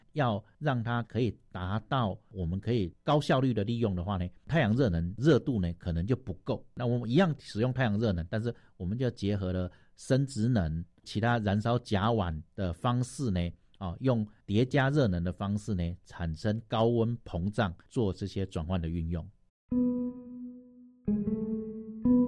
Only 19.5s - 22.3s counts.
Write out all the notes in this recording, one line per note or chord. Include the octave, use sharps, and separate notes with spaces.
B3
G#3
A3
B3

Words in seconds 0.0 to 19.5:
要让它可以达到我们可以高效率的利用的话呢，太阳热能热度呢可能就不够。那我们一样使用太阳热能，但是我们就结合了生殖能、其他燃烧甲烷的方式呢，啊，用叠加热能的方式呢，产生高温膨胀，做这些转换的运用。